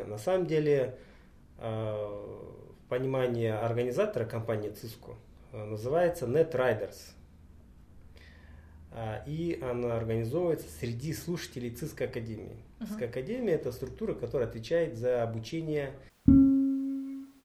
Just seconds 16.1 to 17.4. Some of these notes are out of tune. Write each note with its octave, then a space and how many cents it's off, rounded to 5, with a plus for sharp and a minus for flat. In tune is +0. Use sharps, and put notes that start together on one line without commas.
C#4 -40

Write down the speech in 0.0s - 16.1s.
На самом деле, э, понимание организатора компании Cisco э, называется NetRiders. Э, и она организовывается среди слушателей Cisco Академии. Uh-huh. Cisco Академия– это структура, которая отвечает за обучение